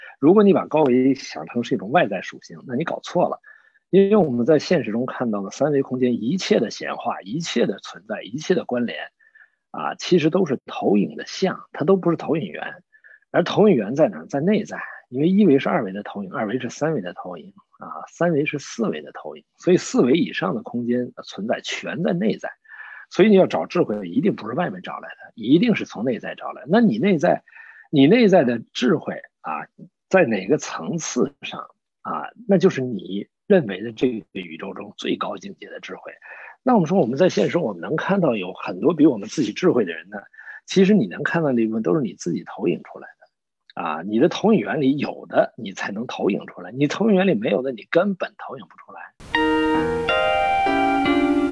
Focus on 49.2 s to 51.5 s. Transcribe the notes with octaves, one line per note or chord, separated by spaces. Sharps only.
D#4 A#4 A#5
E2
C5 D#5 F5 G5 A#6
C#4 E4 G4
D4 F4 G4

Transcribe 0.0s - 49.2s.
如果你把高维想成是一种外在属性，那你搞错了。因为我们在现实中看到的三维空间一切的显化、一切的存在、一切的关联，啊，其实都是投影的像，它都不是投影源。而投影源在哪？在内在。因为一维是二维的投影，二维是三维的投影。啊，三维是四维的投影，所以四维以上的空间存在全在内在，所以你要找智慧，一定不是外面找来的，一定是从内在找来。那你内在，你内在的智慧啊，在哪个层次上啊？那就是你认为的这个宇宙中最高境界的智慧。那我们说我们在现实，我们能看到有很多比我们自己智慧的人呢，其实你能看到那部分都是你自己投影出来的。啊，你的投影原理有的，你才能投影出来；你投影原理没有的，你根本投影不出来。